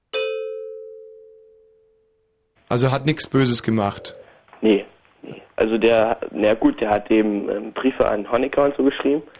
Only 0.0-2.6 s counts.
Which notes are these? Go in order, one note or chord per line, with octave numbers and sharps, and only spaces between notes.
A4 C5 D#7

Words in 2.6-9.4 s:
Also hat nichts Böses gemacht. Nee, nee. Also der, na gut, der hat eben ähm, Briefe an Honecker und so geschrieben.